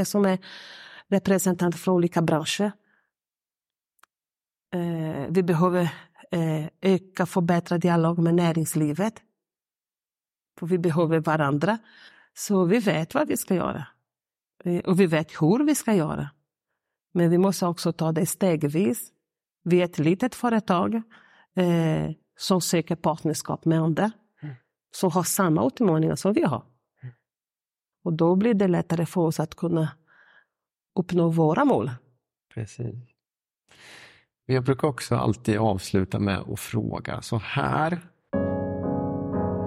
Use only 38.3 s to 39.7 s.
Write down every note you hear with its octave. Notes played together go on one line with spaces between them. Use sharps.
G#1 F#2 C#3 G#3 B3 C#5
G#1 F#2 C#3 G#3 B3
G#1 F#2 C#3 G#3 B3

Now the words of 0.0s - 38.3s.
som är representanter från olika branscher. Eh, vi behöver eh, öka, förbättra dialog med näringslivet. För vi behöver varandra. Så vi vet vad vi ska göra. Eh, och vi vet hur vi ska göra. Men vi måste också ta det stegvis. Vi är ett litet företag eh, som söker partnerskap med andra. Som har samma utmaningar som vi har. Och då blir det lättare för oss att kunna uppnå våra mål. Precis. Jag brukar också alltid avsluta med att fråga så här.